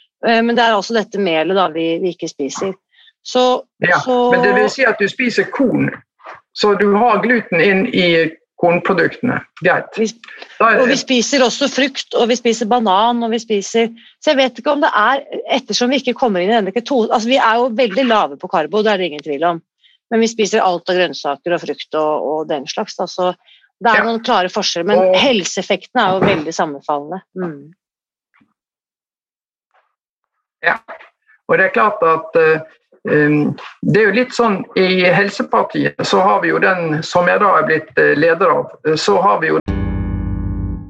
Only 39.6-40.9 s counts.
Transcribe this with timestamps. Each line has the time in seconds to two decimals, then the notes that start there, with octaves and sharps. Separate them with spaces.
39.68 G#1 E2 G2